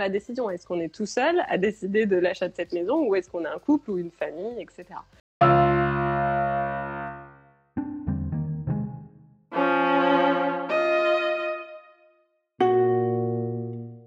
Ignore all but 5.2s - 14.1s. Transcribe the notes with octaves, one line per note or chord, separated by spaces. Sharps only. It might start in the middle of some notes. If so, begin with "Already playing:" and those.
C#2 F4 F5 E6
C4 D4
E2 D3 G3 C4
D#3 A#3
C3 D#3 F3 G#3
F3 C#4
F4 D#5
A#2 F#4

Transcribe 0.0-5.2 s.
la décision. Est-ce qu'on est tout seul à décider de l'achat de cette maison ou est-ce qu'on a un couple ou une famille, etc.